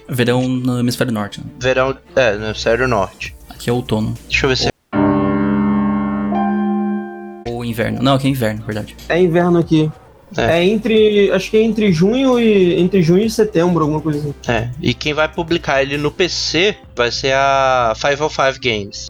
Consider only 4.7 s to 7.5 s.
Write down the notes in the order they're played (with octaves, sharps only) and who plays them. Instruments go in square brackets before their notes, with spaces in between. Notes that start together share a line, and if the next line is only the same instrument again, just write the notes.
[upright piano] C#2 G2 [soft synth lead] G#3
[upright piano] F4 G5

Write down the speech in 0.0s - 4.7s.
Verão no hemisfério norte. Né? Verão, é, no hemisfério norte. Aqui é outono. Deixa eu ver se.